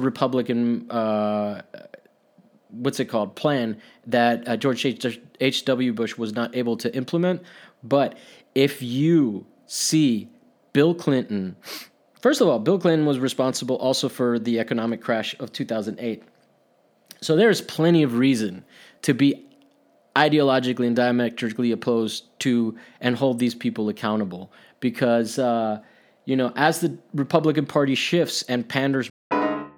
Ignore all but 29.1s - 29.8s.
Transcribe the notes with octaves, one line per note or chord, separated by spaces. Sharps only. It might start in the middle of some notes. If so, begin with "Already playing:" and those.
D2 D3 G#3 B4
D#4